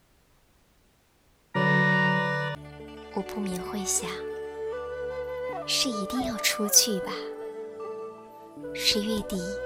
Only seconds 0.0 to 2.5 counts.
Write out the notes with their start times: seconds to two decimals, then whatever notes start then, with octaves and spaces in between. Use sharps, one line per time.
1.55 D3 F#3 B4 D5 A#5